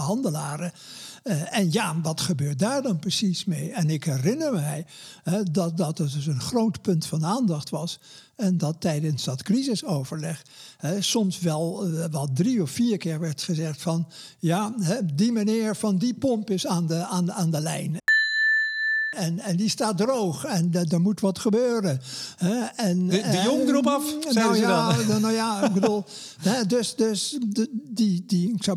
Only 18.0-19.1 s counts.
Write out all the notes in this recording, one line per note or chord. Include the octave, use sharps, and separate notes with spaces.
A6